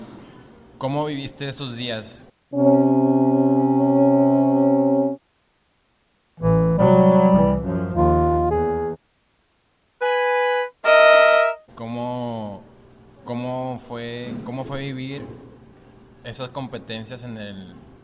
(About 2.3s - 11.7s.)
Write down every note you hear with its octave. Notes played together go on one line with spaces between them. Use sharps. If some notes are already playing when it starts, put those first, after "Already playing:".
C3 C#4
A1 E3
C3 F#3 G3
C2 E3
F#2 F3
D#2 F4
E2 G#4
B4 G#5
A#4 D#5 E5